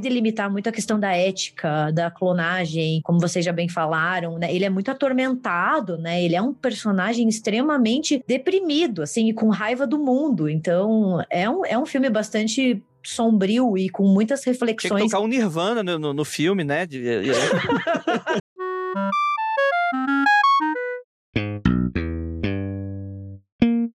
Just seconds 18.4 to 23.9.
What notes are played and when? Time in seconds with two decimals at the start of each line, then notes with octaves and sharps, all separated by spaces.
18.59 F#4
18.95 G3
19.12 D6
19.38 A5
19.57 C#5
19.72 F5
19.93 C4
20.07 C#4
20.26 G#5
20.43 C#6
20.61 D#4
20.75 B4
21.36 G#2
21.65 B1
21.95 E2
22.43 G2
23.62 A#3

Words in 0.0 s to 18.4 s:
delimitar muito a questão da ética, da clonagem, como vocês já bem falaram, né? Ele é muito atormentado, né? Ele é um personagem extremamente deprimido, assim, e com raiva do mundo. Então, é um, é um filme bastante sombrio e com muitas Tinha que reflexões. tocar um Nirvana no, no, no filme, né? De- de-